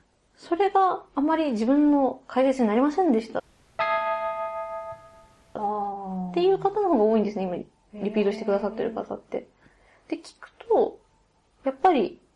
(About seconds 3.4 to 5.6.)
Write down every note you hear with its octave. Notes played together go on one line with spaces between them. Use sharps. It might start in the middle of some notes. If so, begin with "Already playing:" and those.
E5 A5 D#6 G#6 C7